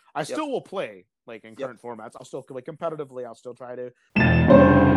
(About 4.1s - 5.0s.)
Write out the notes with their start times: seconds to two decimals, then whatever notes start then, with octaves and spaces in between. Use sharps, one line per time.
4.16 E2 B2 G#3 A6 E7
4.48 F1 G2 C#3 C5